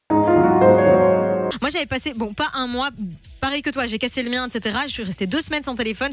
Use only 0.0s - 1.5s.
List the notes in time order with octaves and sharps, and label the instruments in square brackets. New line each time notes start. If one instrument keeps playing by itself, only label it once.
[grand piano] G#2 D#4
F4
F#3
F#4
G#2 C5
C#5
F#3
C#5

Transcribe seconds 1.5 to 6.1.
Moi, j'avais passé, bon, pas un mois, pareil que toi, j'ai cassé le mien, etc. Je suis restée deux semaines sans téléphone.